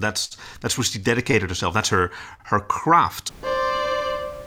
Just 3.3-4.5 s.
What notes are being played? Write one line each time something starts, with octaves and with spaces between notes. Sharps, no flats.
C5 D5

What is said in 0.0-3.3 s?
That's that's what she dedicated herself. That's her her craft.